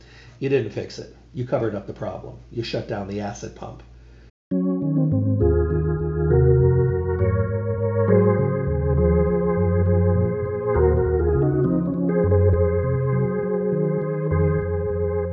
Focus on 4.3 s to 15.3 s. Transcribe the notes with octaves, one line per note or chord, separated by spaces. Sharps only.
F#3 C#4
D#3
C4
G#2 C4
D#2 F4 G#4
D#3
D#2
C3 F#4 A#4
F2
F2
G#2 A#4 C#5
G#2
G#2
F#3 G#4 C5
C#3
D#2
F3 G#4 C5
F3
F#2
F3 G#4 C5
A#2
A#2
D#2 F#4 A#4
F#4 A#4
D#2
F4 G#4
C#3 F4
D#4 F#4
F3 C4 D#4
C#4
F3
G#4 C5
F#2
G#4 C5
F2 G#4 C5
C3
F#3
F#3
D#3
D#3
F2 G#4 C5
F2
F2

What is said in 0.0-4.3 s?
you didn't fix it you covered up the problem. You shut down the acid pump.